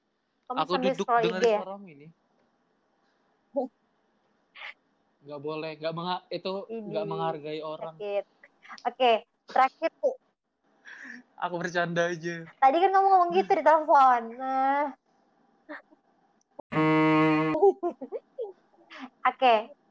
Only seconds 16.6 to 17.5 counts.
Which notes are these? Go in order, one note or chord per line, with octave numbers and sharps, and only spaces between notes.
D#3